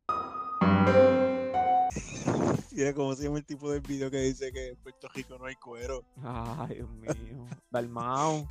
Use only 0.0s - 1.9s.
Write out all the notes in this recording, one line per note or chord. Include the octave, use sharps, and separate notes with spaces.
D#6
G2
C4
F#5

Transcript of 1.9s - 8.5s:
Mira cómo se llama el tipo del video que dice que en Puerto Rico no hay cuero. ay, Dios mío, Dalmao.